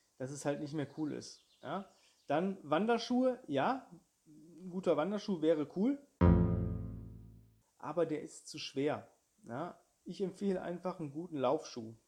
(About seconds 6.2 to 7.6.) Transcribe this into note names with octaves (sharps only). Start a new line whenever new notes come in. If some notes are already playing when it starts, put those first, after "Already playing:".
A1 F2